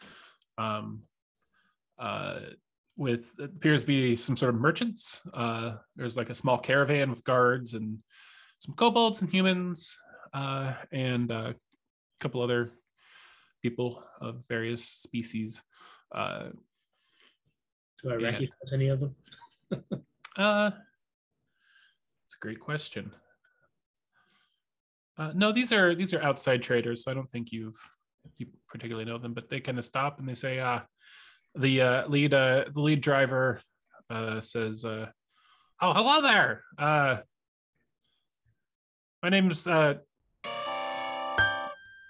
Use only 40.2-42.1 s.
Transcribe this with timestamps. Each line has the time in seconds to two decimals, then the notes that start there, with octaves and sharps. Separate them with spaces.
40.45 A#3 C#5 D5
40.66 C4 E4 A5
41.38 G6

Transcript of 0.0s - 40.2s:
um, uh, with it appears to be some sort of merchants. Uh, there's like a small caravan with guards and some kobolds and humans uh, and a couple other people of various species. Do I Yeah. recognize any of them? Uh, it's a great question. Uh, no, these are these are outside traders, so I don't think you've you particularly know them. But they kind of stop and they say, "Ah, the uh, lead uh, the lead driver uh, says, uh, oh, hello there. Uh, my name's uh,